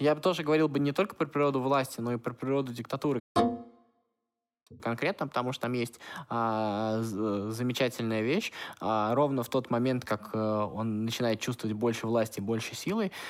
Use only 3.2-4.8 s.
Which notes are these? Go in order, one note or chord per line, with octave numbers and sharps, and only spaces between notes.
A#3 B3 C#4 F4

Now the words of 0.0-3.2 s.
Я бы тоже говорил бы не только про природу власти, но и про природу диктатуры